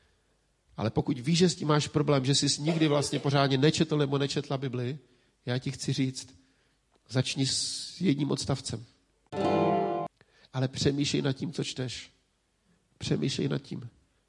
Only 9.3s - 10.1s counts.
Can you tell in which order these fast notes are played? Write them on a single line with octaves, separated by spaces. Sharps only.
D3 G3 E3 F4